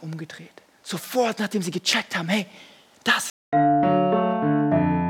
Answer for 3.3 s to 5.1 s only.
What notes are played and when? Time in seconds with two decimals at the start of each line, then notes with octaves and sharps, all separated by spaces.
3.52 D3 F5
3.83 F#3
4.12 A3
4.42 D3
4.72 F2 E5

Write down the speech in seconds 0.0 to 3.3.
umgedreht. Sofort, nachdem sie gecheckt haben, hey, das